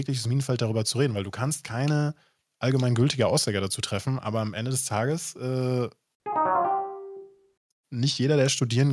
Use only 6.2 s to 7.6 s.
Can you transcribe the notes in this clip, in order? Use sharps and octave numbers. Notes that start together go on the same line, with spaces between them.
G#4
D#4
F#3
F4
G4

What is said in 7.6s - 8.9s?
nicht jeder, der studieren